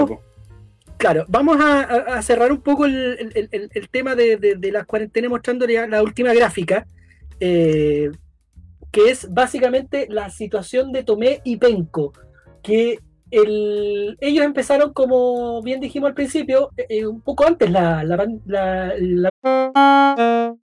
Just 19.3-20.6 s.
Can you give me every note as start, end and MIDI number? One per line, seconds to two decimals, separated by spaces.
19.45 19.66 60
19.76 20.11 61
20.18 20.48 58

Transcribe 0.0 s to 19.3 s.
un poco. Claro, vamos a, cerrar un poco el, el- el- tema de, de, de las cuarentenas mostrándole la última gráfica, eh, que es básicamente la situación de Tomé y Penco, que el- ellos empezaron, como bien dijimos al principio, eh, un poco antes la, la, la- la